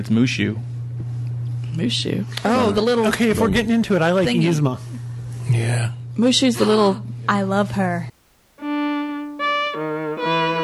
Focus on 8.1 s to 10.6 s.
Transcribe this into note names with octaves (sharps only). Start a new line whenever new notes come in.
D4
D5
D#3
E3 B4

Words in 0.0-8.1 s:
It's Mushu. Mushu. Oh, the little Okay, if we're getting into it, I like Thingy. Yzma. Yeah. Mushu's the little I love her.